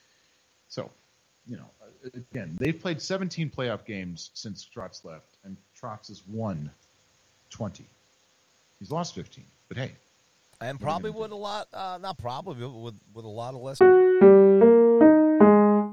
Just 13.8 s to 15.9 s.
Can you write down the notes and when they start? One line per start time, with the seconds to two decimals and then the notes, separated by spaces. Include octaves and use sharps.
13.81 F#4
14.21 G3
14.61 A#3
15.01 D#4
15.40 G#3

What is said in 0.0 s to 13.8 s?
So, you know, again, they've played 17 playoff games since Trotz left, and Trotz has won 20. He's lost 15, but hey, And probably with a lot, uh, not probably, but with with a lot of less